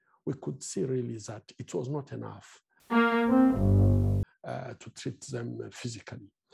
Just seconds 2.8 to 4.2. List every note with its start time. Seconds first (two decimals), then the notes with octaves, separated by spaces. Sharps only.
2.94 A#3
3.30 C4
3.60 G1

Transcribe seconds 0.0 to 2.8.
we could see really that it was not enough